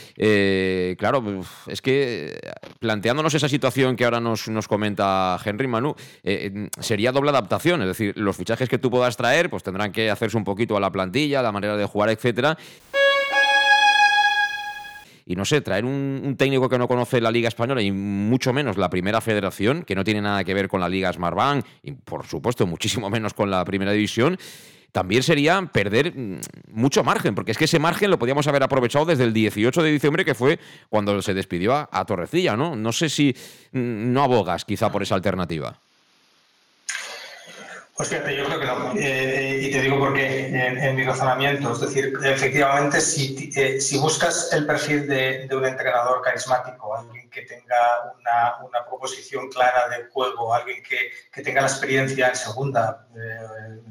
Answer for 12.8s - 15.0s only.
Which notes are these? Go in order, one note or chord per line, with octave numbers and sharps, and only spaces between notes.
C#5
G#5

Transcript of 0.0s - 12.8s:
Eh, claro, es que planteándonos esa situación que ahora nos, nos comenta Henry Manu, eh, sería doble adaptación, es decir, los fichajes que tú puedas traer, pues tendrán que hacerse un poquito a la plantilla, la manera de jugar, etcétera.